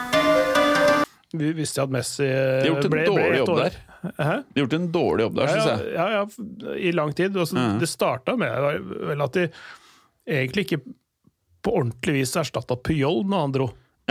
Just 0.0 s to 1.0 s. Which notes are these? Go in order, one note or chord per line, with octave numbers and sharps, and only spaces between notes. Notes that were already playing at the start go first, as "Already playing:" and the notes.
Already playing: B3
D4 F4 D#5
C5
B3 D4 D5
C4 D#4
D4